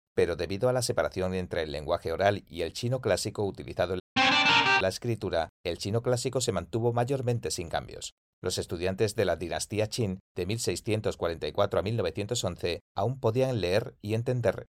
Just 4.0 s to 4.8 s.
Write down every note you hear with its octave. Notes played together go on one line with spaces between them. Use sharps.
C4 C#4
D4
D4 A#4
G4